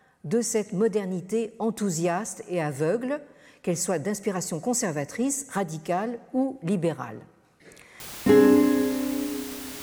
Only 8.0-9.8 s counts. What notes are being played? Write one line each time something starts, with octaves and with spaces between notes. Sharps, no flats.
C4 D4 G#4